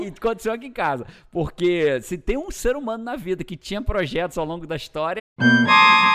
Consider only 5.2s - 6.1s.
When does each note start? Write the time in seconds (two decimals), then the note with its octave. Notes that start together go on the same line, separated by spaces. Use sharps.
5.38 B2 A#3 G6
5.68 A5 A#5 C6 D6 D#6 G#6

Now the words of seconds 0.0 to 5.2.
E aconteceu aqui em casa. Porque se tem um ser humano na vida que tinha projetos ao longo da história.